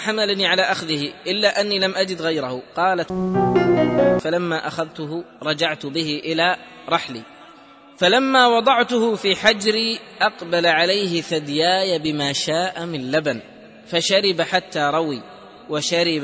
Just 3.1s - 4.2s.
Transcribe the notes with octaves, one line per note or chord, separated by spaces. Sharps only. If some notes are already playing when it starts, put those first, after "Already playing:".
Already playing: F#3
B2 G4
F4
B2
D#4
F#3 C#4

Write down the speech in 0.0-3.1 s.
حملني على أخذه إلا أني لم أجد غيره. قالت